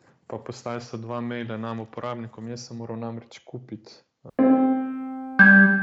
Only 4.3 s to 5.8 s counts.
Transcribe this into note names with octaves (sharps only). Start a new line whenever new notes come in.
C4
G3 G6 G#6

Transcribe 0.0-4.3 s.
pa postali so dva maila nam uporabnikom. Jaz sem moral namreč kupiti